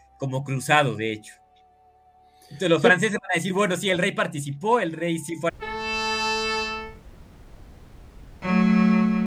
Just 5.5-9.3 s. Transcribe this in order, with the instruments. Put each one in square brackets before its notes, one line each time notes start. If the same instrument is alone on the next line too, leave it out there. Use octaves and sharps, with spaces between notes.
[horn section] A3 A4
[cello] F#3 A3